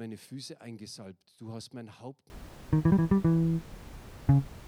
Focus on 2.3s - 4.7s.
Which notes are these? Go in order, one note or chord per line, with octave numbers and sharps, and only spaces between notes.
D#3
E3
G3
E3
G3
E3
C#3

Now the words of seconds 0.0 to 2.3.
meine Füße eingesalbt. Du hast mein Haupt